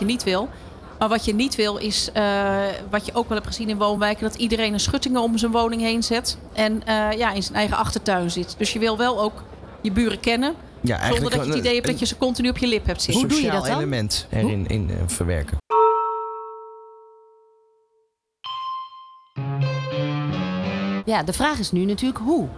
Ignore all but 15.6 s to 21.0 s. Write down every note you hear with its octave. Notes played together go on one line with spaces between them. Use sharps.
A4 A#5 C#6 E6
C6
C#3
C5 C6
D3
F#2 C#5
G3 B4